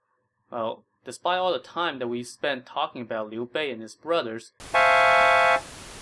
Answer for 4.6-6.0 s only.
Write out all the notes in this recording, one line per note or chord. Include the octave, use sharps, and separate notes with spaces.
C5 E5 F5 G#5 A5 C#6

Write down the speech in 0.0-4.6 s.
Well, despite all the time that we've spent talking about Liu Bei and his brothers,